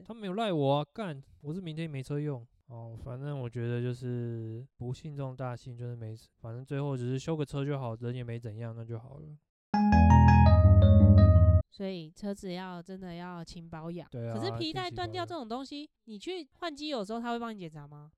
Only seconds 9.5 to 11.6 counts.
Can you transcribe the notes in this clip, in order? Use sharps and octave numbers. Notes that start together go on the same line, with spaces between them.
G#3 G#5
E2 G#5
B2 A#5
E2 G#5
G2 D#5
G2
G#3 C#5
G2
E2 D#5
D#3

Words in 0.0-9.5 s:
他没有赖我啊，干，我是明天没车用。哦，反正我觉得就是不幸中大幸，就是没事，反正最后只是修个车就好，人也没怎样，那就好了。